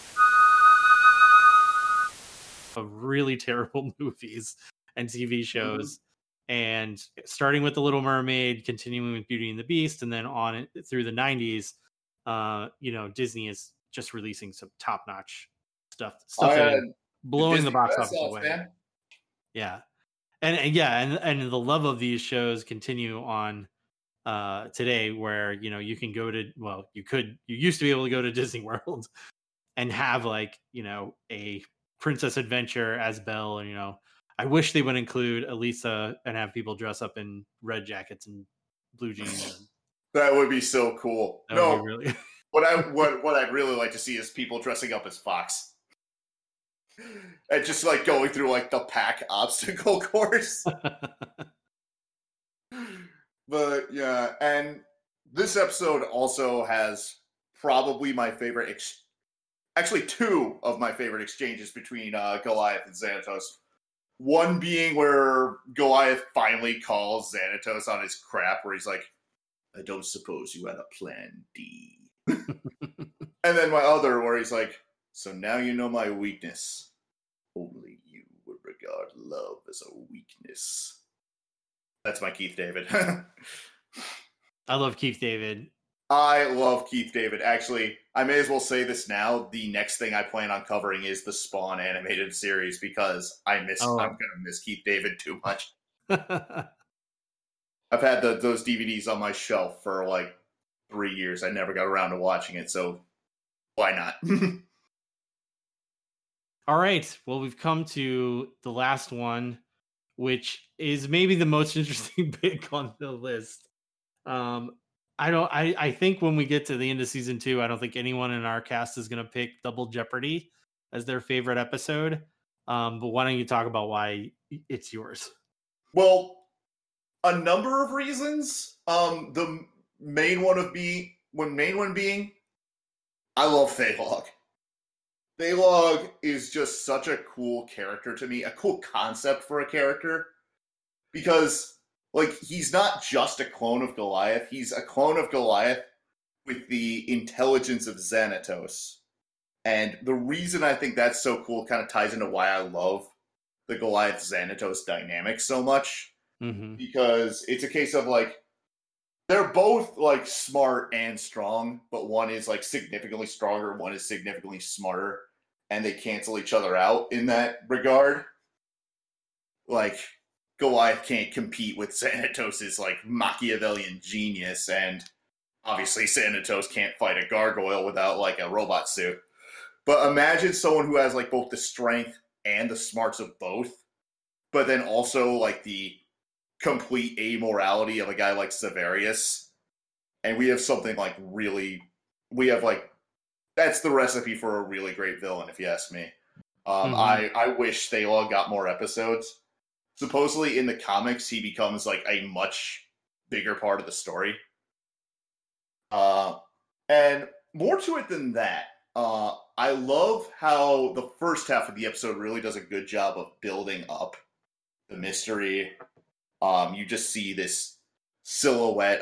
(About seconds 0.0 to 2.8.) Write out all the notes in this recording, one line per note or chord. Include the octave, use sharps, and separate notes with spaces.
D#6 F#6